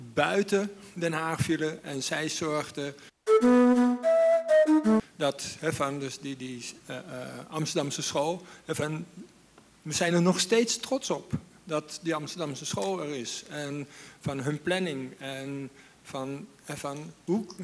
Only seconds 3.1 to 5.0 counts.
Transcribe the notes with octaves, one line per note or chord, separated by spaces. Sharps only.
A4
B3
B3
E5
D#5
D#4
A3